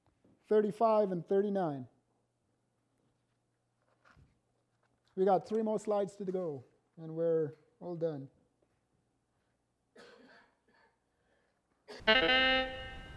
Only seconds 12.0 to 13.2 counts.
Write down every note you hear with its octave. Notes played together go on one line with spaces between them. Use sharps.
A3
C4
E3
C4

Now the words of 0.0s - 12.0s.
35 and 39. We got three more slides to go, and we're all done.